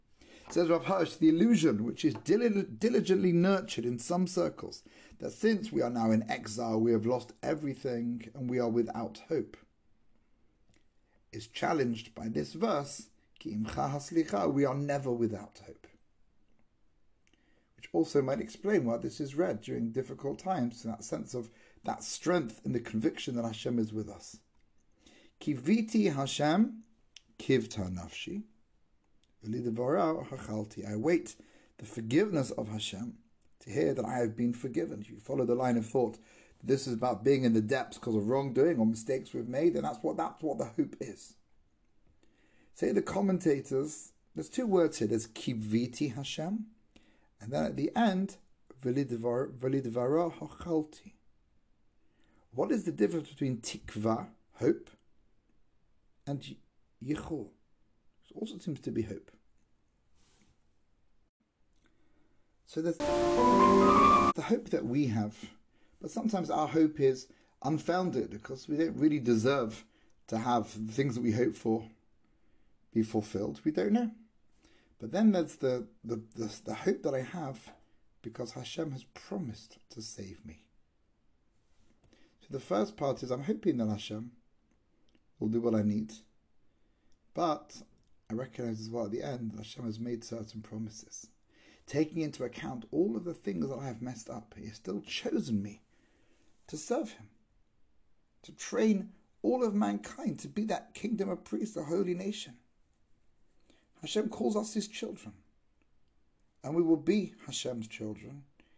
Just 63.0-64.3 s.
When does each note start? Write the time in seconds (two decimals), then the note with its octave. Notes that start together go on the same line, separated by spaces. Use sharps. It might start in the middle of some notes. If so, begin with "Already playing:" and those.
Already playing: D4
63.08 F4
63.22 F4
63.37 B3 B5
63.51 G3
63.59 C6
63.67 G3
63.81 C#4 D#6
63.89 D6
63.96 G#3 C#6
64.03 D6
64.10 F4